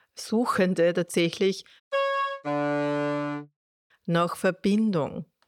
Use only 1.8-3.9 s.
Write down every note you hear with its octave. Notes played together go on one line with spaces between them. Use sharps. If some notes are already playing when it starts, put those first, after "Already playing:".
C#5
D3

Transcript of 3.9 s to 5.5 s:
nach Verbindung.